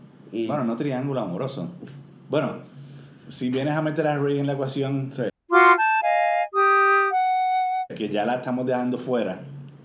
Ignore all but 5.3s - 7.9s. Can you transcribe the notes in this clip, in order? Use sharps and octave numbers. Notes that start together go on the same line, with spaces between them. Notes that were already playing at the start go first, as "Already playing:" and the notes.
F4 F#4 C6 D6
A5 G6
D#5 F5 G#5
G4 D#6
F#5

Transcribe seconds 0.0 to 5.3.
Y Bueno, no triángulo amoroso. Bueno, si vienes a meter a Rey en la ecuación, Sí.